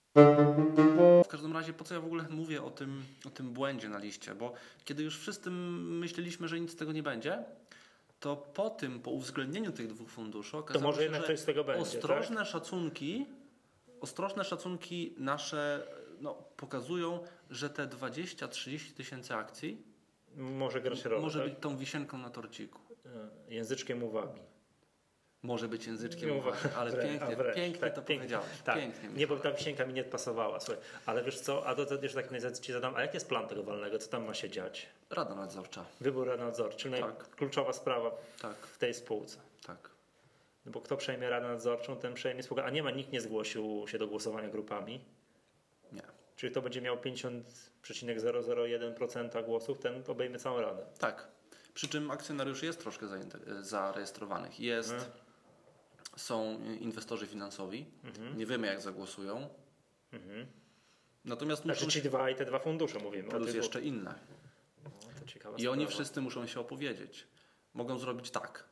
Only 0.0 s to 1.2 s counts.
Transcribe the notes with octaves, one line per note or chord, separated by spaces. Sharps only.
D3
D3
D#3
D#3
F3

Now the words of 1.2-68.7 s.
W każdym razie, po co ja w ogóle mówię o tym, o tym błędzie na liście? Bo kiedy już wszyscy myśleliśmy, że nic z tego nie będzie, to po tym, po uwzględnieniu tych dwóch funduszy, okazało może się, jednak że coś z tego będzie, ostrożne szacunki, ostrożne szacunki nasze no, pokazują, że te 20-30 tysięcy akcji Może grać rolę, może tak? być tą wisienką na torciku. E, Języczkiem uwagi. Może być języczkiem, uwagi, ale a pięknie, wręcz, pięknie tak, to pięknie. powiedziałeś. Tak. Pięknie, nie, bo Michale. ta wisienka mi nie pasowała, słuchaj. Ale wiesz co, a to, to jeszcze tak ci zadam, a jaki jest plan tego walnego? Co tam ma się dziać? Rada nadzorcza. Wybór rady nadzorczej, Tak. kluczowa sprawa Tak, w tej spółce. tak. No bo kto przejmie radę nadzorczą, ten przejmie spółkę. A nie ma, nikt nie zgłosił się do głosowania grupami. Nie. Czyli to będzie miał 50,001% głosów, ten obejmie całą radę. Tak. Przy czym akcjonariuszy jest troszkę zarejestrowanych. Jest, Mhm. Są inwestorzy finansowi. Nie wiemy, jak zagłosują. Mhm. Natomiast muszą Znaczy ci się, dwa i te dwa fundusze mówimy. plus jeszcze inne. No, I oni wszyscy muszą się opowiedzieć. Mogą zrobić tak.